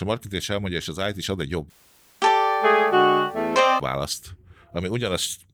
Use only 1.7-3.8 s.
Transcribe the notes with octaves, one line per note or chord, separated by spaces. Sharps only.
G4 A4 D5
G#3 A3 G#4
D3 G#3 F#4
E2 A3
C4 C5 D5 D#5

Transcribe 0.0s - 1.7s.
marketing is elmondja, és az IT is ad egy jobb